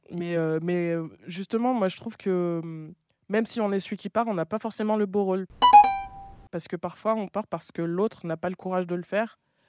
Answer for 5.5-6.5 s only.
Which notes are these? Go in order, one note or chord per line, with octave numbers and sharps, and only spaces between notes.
B5
G#5
G5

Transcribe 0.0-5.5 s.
Mais, mais justement, moi, je trouve que hum, même si on est celui qui part, on n'a pas forcément le beau rôle.